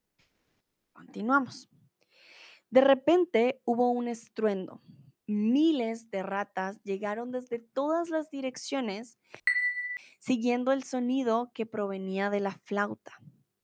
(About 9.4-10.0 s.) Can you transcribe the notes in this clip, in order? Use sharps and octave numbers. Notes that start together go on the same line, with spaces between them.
B6